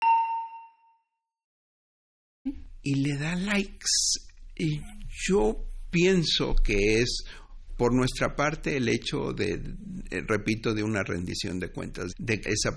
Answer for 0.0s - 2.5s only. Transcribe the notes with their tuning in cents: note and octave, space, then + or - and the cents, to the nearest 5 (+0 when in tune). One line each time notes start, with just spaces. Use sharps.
A#5 -35